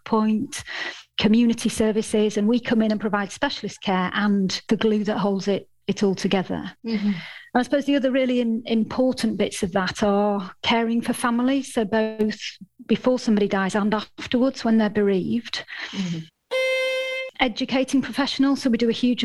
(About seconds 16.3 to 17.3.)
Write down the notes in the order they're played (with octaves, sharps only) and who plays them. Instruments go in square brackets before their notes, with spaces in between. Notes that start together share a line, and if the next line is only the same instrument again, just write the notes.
[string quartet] C5